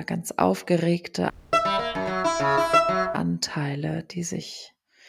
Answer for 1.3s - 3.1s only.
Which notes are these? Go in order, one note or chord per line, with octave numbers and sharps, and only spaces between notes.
E5
G3
A#3
F#2
F#3
E4
C#3
E4
E5
F#3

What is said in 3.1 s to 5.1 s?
Anteile, die sich